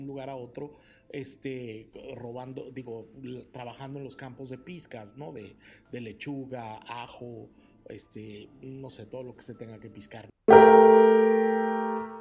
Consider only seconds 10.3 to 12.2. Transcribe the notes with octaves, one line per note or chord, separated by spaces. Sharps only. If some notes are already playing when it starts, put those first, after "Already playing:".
A3 G4 A#4